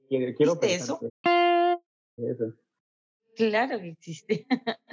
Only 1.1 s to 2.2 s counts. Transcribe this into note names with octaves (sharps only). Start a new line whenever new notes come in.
F4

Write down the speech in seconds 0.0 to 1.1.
Quiero, pensar eso?